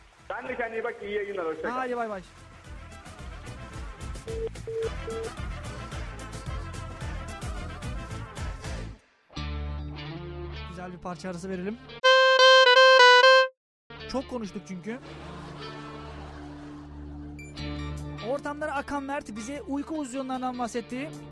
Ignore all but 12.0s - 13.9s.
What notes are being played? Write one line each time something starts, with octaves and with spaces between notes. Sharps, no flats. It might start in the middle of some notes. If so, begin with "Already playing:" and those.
C5
C5
B4
C5
B4
C5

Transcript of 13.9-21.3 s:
Çok konuştuk çünkü. Ortamlara akan Mert bize uyku pozisyonlarından bahsetti.